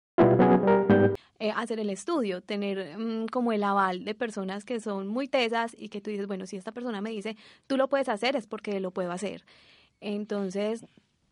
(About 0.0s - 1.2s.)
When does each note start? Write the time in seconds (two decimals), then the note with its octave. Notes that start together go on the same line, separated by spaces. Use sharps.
0.18 B2 G3 B3 E4 F4
0.39 F#3 B3 C#4 F#4 G#4
0.63 G3 A#4
0.90 G#2 G3 B3 G6